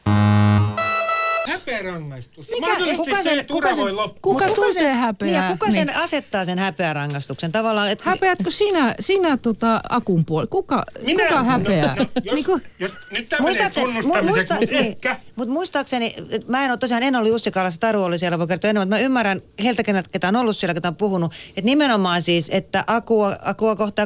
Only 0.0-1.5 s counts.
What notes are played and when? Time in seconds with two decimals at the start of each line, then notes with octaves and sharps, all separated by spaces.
0.06 G#2
0.77 E5
1.09 E5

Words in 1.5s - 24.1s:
Häpeärangaistus. Ja Mikä- mahdollisesti kuka se sen- ei kuka sen- loppuun. Kuka Mut tuntee sen, häpeää? Niin, ja kuka sen Niin. asettaa sen häpeärangaistuksen? Tavallaan, että Häpeätkö sinä, sinä tota Akun puoli? Kuka, kuka häpeää? No, no, jos, Niin kuin- jos, nyt tämä menee tunnustamiseksi, mutta ehkä. Mutta muistaakseni, et mä en ole tosiaan, en ollut Jussi Kallassa, Taru oli siellä, voi kertoa enemmän, mutta mä ymmärrän heiltä, ketä on ollut siellä, ketä on puhunut, että nimenomaan siis, että Akua, Akua kohtaan ja